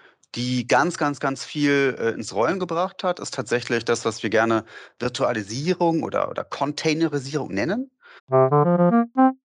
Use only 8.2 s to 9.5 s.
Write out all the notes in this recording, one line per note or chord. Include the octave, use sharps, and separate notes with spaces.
C3
D3
F3
F3
A#3
C4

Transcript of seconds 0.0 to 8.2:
die ganz, ganz, ganz viel äh, ins Rollen gebracht hat, ist tatsächlich das, was wir gerne Virtualisierung oder, oder Containerisierung nennen.